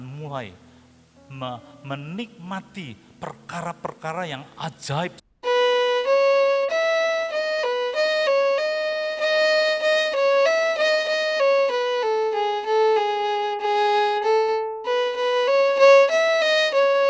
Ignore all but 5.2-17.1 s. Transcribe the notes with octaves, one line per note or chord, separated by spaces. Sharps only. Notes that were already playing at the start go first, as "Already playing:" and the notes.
B4
C#5
E5
D#5
B4
D#5
C#5
D#5
D#5
D#5
C#5
E5
D#5
D#5
C#5
B4
A4
G#4
A4
G#4
G#4
A4
B4
B4
C#5
C#5
E5
D#5
C#5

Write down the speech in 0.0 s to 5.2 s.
mulai menikmati perkara-perkara yang ajaib